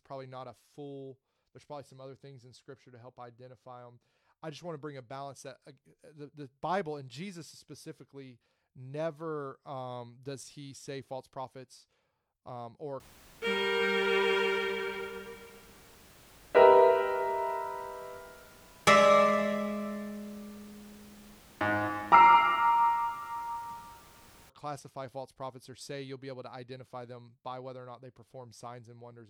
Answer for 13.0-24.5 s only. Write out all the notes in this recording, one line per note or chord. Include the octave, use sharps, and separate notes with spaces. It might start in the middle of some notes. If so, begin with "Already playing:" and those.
G3 A#4
G4 A#4 B4 D#5 E5
G#3 D5 E5
G#2
A#5 D6 E6 F6 C7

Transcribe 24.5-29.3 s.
classify false prophets or say you'll be able to identify them by whether or not they perform signs and wonders